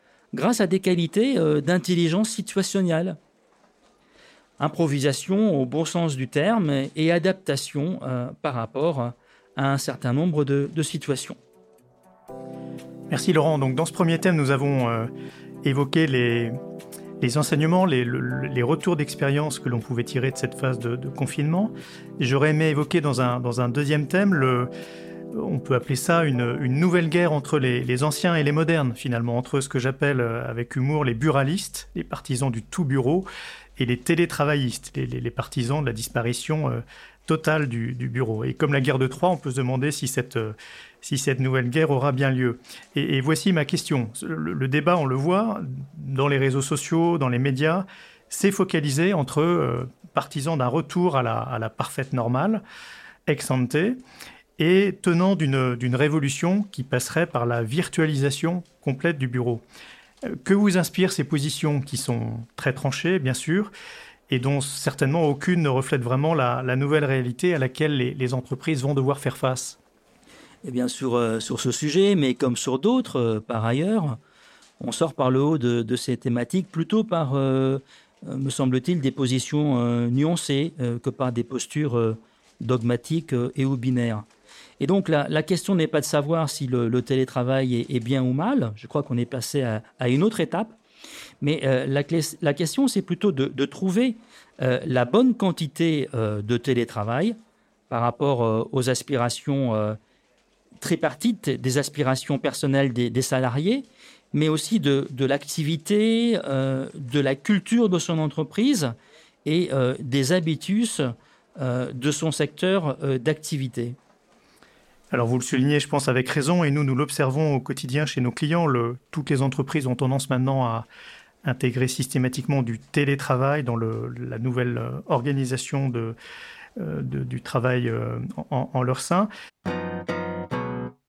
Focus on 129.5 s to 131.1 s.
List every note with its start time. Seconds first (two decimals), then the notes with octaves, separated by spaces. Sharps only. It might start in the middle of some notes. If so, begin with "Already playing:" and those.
129.66 F#2 F3 B3 D#4
130.09 F#2 F3 B3 D#4
130.51 C#2 B2 F#3 B3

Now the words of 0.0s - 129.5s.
grâce à des qualités euh, d'intelligence situationnelle. Improvisation au bon sens du terme et adaptation euh, par rapport à un certain nombre de, situations. Merci Laurent. Donc dans ce premier thème, nous avons euh, évoqué les, les enseignements, les, les retours d'expérience que l'on pouvait tirer de cette phase de, de confinement. J'aurais aimé évoquer dans un, dans un deuxième thème le, on peut appeler ça une, nouvelle guerre entre les, anciens et les modernes, finalement, entre ce que j'appelle euh, avec humour les buralistes, les partisans du tout bureau, et les télétravaillistes, les, partisans de la disparition euh, totale du, bureau. Et comme la guerre de Troie, on peut se demander si cette, euh, si cette nouvelle guerre aura bien lieu. Et, voici ma question. Le, débat, on le voit, dans les réseaux sociaux, dans les médias, s'est focalisé entre partisans d'un retour à la, à la parfaite normale, ex ante, et tenant d'une révolution qui passerait par la virtualisation complète du bureau. Euh, que vous inspirent ces positions qui sont très tranchées, bien sûr, et dont certainement aucune ne reflète vraiment la, nouvelle réalité à laquelle les, entreprises vont devoir faire face. Eh bien, sur, sur ce sujet, mais comme sur d'autres, par ailleurs, on sort par le haut de, ces thématiques plutôt par, me semble-t-il, des positions nuancées que par des postures dogmatiques et ou binaires. Et donc la, question n'est pas de savoir si le, télétravail est, bien ou mal, je crois qu'on est passé à, une autre étape, mais euh, la, question c'est plutôt de, trouver euh, la bonne quantité euh, de télétravail par rapport aux aspirations tripartites, des aspirations personnelles des, salariés, mais aussi de, l'activité, de la culture de son entreprise et des habitus de son secteur d'activité. Alors vous le soulignez, je pense, avec raison, et nous, nous l'observons au quotidien chez nos clients. Toutes les entreprises ont tendance maintenant à intégrer systématiquement du télétravail dans la nouvelle euh, organisation euh, du travail euh, en, leur sein.